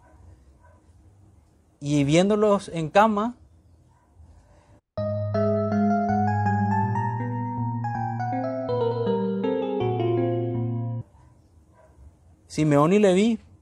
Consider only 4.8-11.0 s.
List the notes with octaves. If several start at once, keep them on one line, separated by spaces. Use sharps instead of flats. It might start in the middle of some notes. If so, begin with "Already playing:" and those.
G#2 D#5
G#3 E5
G#3 F5
F5
G#2 F#5
G#5
G3 G#5
A5
A#2
A#5
B3
A#2
G#5
A#2 G5
F#5
C4
E5
A#2 B4
A#4
B4
G3 A#4
C4 A4
G#4
A#2 F#4
F4
C4
A#2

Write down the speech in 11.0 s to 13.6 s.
Simeón y Leví,